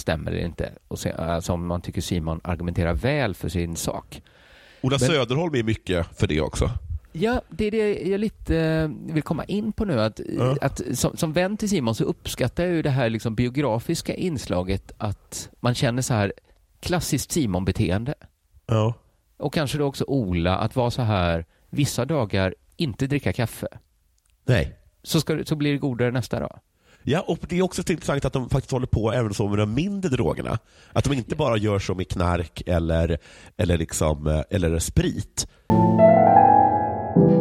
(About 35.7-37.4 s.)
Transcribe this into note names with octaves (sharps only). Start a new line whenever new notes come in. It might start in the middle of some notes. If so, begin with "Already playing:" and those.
Already playing: A2 F3 A3 A5
E5
F5
F#5
G5
G#5
E3 G3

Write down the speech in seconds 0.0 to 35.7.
stämmer eller inte. Och se, alltså om man tycker Simon argumenterar väl för sin sak. Ola Men- Söderholm är mycket för det också. Ja, det är det jag lite eh, vill komma in på nu. Att, Ja. att som, som vän till Simon så uppskattar jag ju det här liksom biografiska inslaget att man känner så här klassiskt Simon-beteende. Ja. Och kanske då också Ola, att vara så här vissa dagar inte dricka kaffe. Nej. Så, ska, så blir det godare nästa dag. Ja, och det är också intressant att de faktiskt håller på även så med de mindre drogerna. Att de inte bara gör så med knark eller, eller, liksom, eh, eller sprit,